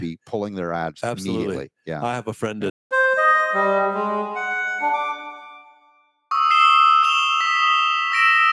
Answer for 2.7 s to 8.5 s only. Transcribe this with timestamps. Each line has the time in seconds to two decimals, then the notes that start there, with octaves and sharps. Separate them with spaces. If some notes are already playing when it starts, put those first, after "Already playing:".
2.92 C5
3.17 D#5
3.54 G3
3.94 G#3
4.35 F#5
4.81 D4
4.93 D6
6.31 C#6 D#6 E6
6.50 D#6 E6 C7 E7 G7
7.03 E6 E7 F7 G7
7.40 D#6 B6
8.12 E6 A#6 D7 E7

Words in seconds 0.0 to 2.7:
be pulling their ads Absolutely. immediately. Yeah, I have a friend Yeah.